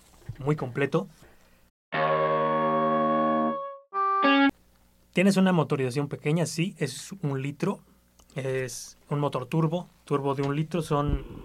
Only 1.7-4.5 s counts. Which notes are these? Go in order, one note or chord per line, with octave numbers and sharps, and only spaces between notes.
D#2 C#5
G4
C#4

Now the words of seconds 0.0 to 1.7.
muy completo.